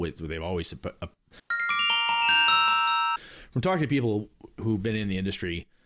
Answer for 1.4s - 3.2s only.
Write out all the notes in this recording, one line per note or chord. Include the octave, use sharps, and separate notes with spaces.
F6 A#6
C7
D6 D7
F7
A#5 G7
A#5 F7
E7
G6 F7
E6
A#5
E6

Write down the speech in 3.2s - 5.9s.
from talking to people who've been in the industry.